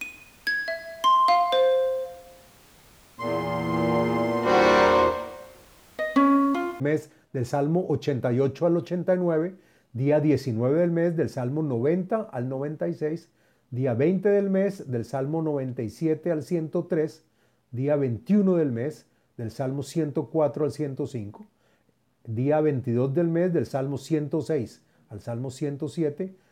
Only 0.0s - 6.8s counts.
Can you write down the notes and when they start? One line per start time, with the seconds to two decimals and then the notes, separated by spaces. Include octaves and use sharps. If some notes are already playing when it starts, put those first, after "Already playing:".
0.01 D#7
0.47 G#6
0.68 E5
1.04 C6
1.28 F5
1.52 C5
3.19 E2 A#2 C6
4.46 G3 D4 F#4 A#4 C5
5.99 D#5
6.16 C#4
6.54 F4